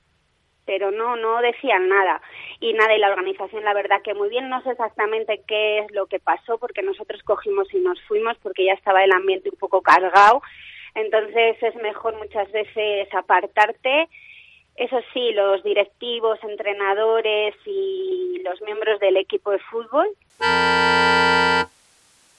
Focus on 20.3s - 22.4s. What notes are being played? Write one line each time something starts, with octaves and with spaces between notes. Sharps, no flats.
F2 A#4 A5 B5 G6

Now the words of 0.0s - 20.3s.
pero no, no decían nada. Y nada, y la organización, la verdad que muy bien, no sé exactamente qué es lo que pasó, porque nosotros cogimos y nos fuimos, porque ya estaba el ambiente un poco cargado. Entonces es mejor muchas veces apartarte. Eso sí, los directivos, entrenadores y los miembros del equipo de fútbol